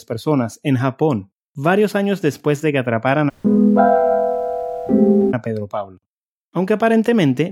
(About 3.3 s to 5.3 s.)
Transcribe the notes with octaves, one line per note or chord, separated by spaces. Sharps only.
G#3 B3
B4 E5 F5 G5
G#3 A3 C4 G4